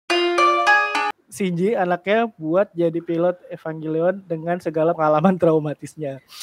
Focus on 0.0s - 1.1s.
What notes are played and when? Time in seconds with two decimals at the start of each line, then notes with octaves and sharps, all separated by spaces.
0.10 F4
0.38 D5
0.67 G#4
0.95 D4